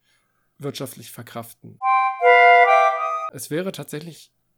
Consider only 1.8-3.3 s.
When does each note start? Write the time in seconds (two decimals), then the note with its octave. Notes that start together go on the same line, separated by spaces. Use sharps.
1.82 G5 C6
2.21 B4 F5
2.66 E5 G5 D6
2.97 D#6